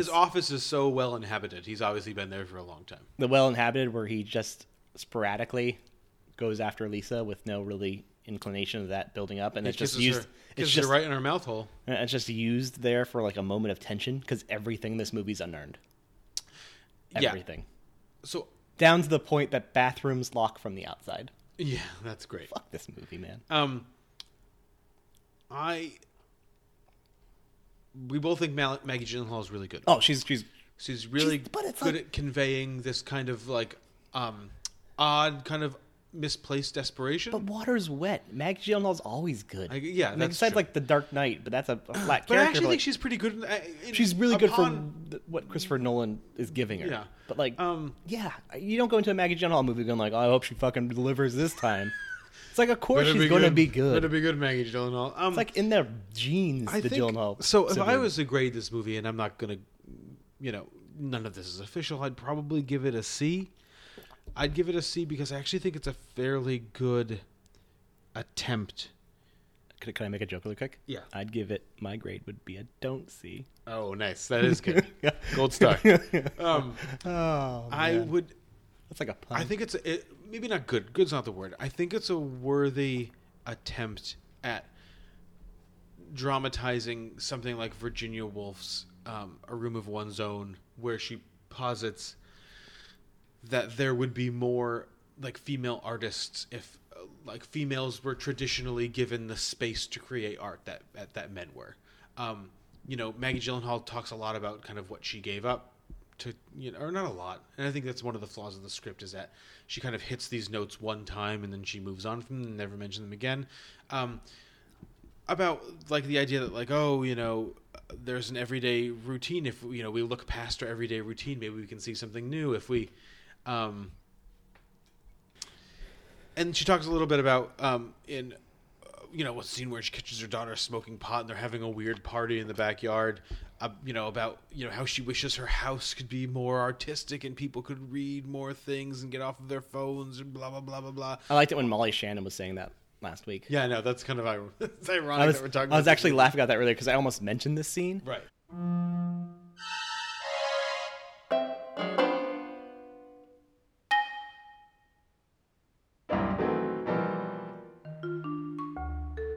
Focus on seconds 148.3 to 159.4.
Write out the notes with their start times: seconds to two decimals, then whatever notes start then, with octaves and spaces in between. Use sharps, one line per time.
148.52 F3
149.55 A5 A#5 E6 F#6 G6
150.19 C#5 D#5 F5 G#5 B5 C6
151.31 C4 E5
151.77 F#3 G#3 D4
151.98 B3 D4 F4 C5 B5
153.91 G#5 A#6 G7
156.09 C2 F#2 A#2 D4 E4
156.38 D#3 E3 F#3 A3 C4
156.86 B2 E3 F3 G3 A#3
157.85 D#3
158.03 F4
158.24 D4
158.59 C#6
158.77 D2
159.17 A4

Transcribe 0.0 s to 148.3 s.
his office is so well inhabited. He's obviously been there for a long time. the well inhabited where he just sporadically goes after Lisa with no really inclination of that building up, and it's just used. her- it's just right in her mouth hole. It's just used there for like a moment of tension because everything in this movie's unearned. Yeah. Everything. So Down to the point that bathrooms lock from the outside. yeah, that's great. Fuck this movie, man. Um, I we both think Maggie Gyllenhaal is really good. Oh, she's she's she's really she's- but it's good like- at conveying this kind of like um odd kind of misplaced desperation. But water's wet. Mag Gyllenhaal's always good. I- yeah, I mean, that's besides true. like the Dark Knight, but that's a, a flat but. I actually but, think like, she's pretty good. in- uh, in- she's really good for what Christopher Nolan is giving her. Yeah. but like, Um, yeah, you don't go into a Maggie Gyllenhaal movie going like, oh, I hope she fucking delivers this time. It's like, of course she's going to good. be good. Better be good, Maggie Gyllenhaal. Um, It's like in their genes, I the think, Gyllenhaal. So if I was to grade this movie, and I'm not gonna, you know, none of this is official, I'd probably give it a C. I'd give it a C because I actually think it's a fairly good attempt could, could I make a joke really quick? Yeah. I'd give it. My grade would be a don't see. Oh, nice. That is good. Gold star. Um, Oh, I would. That's like a pun. I think it's it, maybe not good. Good's not the word. I think it's a worthy attempt at dramatizing something like Virginia Woolf's um, "A Room of One's Own," where she posits that there would be more like female artists if uh, like females were traditionally given the space to create art that that, that men were. Um, you know, Maggie Gyllenhaal talks a lot about kind of what she gave up to you know, or not a lot. And I think that's one of the flaws of the script is that she kind of hits these notes one time and then she moves on from them and never mentions them again. Um, about like the idea that like oh you know there's an everyday routine if you know we look past our everyday routine maybe we can see something new if we um and she talks a little bit about um in you know, a scene where she catches her daughter smoking pot and they're having a weird party in the backyard. Uh, you know, about, you know, how she wishes her house could be more artistic and people could read more things and get off of their phones and blah, blah, blah, blah, blah. I liked it when Molly Shannon was saying that last week. Yeah, no, that's kind of it's ironic I was, that we're talking I was actually laughing at that earlier because I almost mentioned this scene Right.